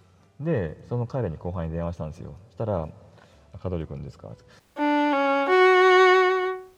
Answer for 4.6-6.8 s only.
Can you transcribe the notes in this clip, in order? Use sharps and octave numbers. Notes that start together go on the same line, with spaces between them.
D4
C#4
F#4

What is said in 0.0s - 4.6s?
でその彼に後輩に電話したんですよ。そしたら「香取君ですか?」